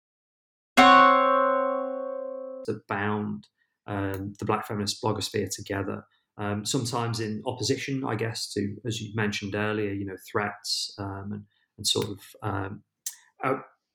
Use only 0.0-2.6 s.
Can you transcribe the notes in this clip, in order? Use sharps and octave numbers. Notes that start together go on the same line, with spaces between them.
C4 C#5 F#5